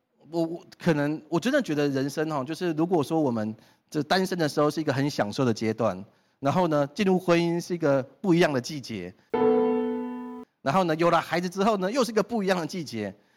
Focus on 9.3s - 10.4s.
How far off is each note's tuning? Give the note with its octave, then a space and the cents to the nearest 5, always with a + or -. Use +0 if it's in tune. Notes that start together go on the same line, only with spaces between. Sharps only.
B3 +5 A4 +0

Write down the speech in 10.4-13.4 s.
然后呢有了孩子之后呢又是一个不一样的季节，